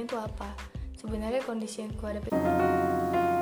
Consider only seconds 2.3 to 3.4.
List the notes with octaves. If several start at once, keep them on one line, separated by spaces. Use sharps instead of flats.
F2 C#3 F#3 D#4
F4
F#4
F4